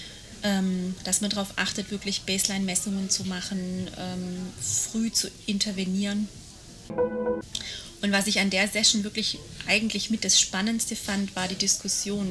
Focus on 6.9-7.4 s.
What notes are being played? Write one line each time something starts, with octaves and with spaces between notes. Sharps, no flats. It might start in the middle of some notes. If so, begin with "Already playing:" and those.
Already playing: A2 E3 G#3 C5
B4
B4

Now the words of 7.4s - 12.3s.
Und was ich an der Session wirklich eigentlich mit das Spannendste fand, war die Diskussion.